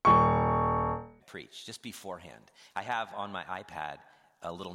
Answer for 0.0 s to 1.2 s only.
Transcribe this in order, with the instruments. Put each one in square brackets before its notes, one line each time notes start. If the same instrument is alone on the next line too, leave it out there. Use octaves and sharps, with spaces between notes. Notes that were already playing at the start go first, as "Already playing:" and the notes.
[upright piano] D#1 C#6